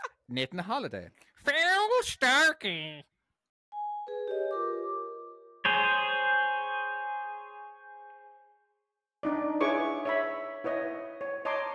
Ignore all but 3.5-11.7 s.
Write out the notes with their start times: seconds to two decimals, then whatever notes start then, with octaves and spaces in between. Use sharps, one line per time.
3.72 G#5
4.07 G#4 B4
4.28 G4 C#5 D#5
4.51 F4 A#4 D6
5.65 G#4 C5 C#5
9.23 D4 D#4 D5
9.61 E4 G#4 B4 C#5 C#6 D6
10.05 C#5 E5 B5
10.64 E4 B4 C#5 D#5
11.21 C#5
11.45 C#5 D#5 A5 A#5 C6 D6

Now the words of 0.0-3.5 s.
Nathan Holiday, Phil Starkey,